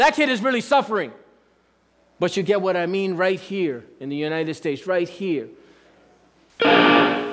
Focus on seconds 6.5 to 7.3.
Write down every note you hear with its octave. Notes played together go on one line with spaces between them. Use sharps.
D4 G#4 A#4 F5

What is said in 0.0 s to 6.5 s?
That kid is really suffering. But you get what I mean right here in the United States, right here.